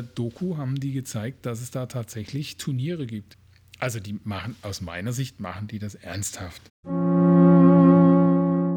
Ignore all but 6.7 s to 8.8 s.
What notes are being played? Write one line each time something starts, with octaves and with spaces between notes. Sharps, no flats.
F3 C#4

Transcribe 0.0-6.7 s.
Doku haben die gezeigt, dass es da tatsächlich Turniere gibt. Also die machen, aus meiner Sicht machen die das ernsthaft.